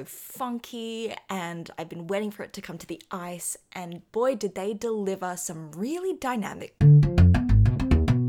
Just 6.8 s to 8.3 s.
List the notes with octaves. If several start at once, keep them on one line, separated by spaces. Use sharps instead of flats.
D3
F3
F2
B3
G#1
B2
C4
D#2
B2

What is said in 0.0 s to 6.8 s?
funky, and I've been waiting for it to come to the ice. And boy, did they deliver some really dynamic